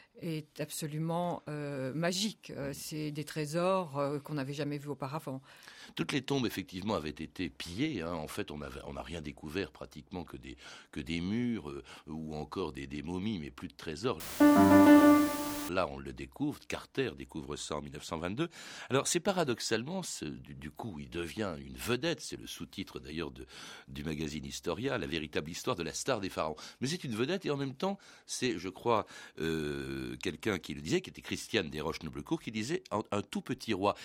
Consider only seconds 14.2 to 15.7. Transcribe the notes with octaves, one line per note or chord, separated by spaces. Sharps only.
D4
G2
D4
D4
D4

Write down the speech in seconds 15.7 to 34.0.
Là, on le découvre. Carter découvre ça en 1922. Alors, c'est paradoxalement, du, du, coup, il devient une vedette. C'est le sous-titre d'ailleurs du magazine Historia, la véritable histoire de la star des pharaons. Mais c'est une vedette et en même temps, c'est, je crois, quelqu'un qui le disait, qui était Christian Christiane Desroches-Noblecourt qui disait un, tout petit roi.